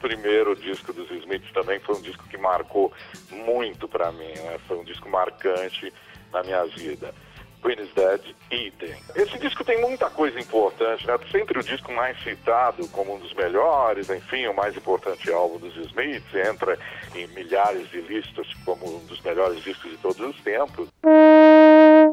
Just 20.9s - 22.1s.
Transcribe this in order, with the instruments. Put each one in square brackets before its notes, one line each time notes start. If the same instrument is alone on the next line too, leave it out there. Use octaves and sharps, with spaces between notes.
[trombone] D#4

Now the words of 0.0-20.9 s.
primeiro disco dos Smiths também foi um disco que marcou muito pra mim, né? Foi um disco marcante na minha vida. Queen is Dead, Idem. Esse disco tem muita coisa importante, né? Sempre o disco mais citado como um dos melhores, enfim, o mais importante álbum dos Smiths, entra em milhares de listas como um dos melhores discos de todos os tempos,